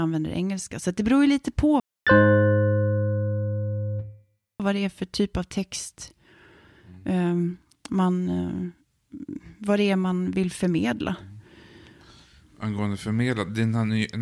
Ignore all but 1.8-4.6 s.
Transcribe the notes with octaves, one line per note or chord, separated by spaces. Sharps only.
G#2 C5 F#6 A6